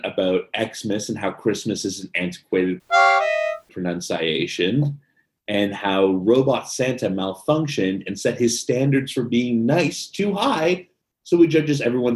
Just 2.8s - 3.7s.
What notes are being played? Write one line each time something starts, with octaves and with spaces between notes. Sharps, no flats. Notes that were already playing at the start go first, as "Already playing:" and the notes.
G4 C#5 F5
D#5 E5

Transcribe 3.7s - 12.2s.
pronunciation and how Robot Santa malfunctioned and set his standards for being nice too high. So he judges everyone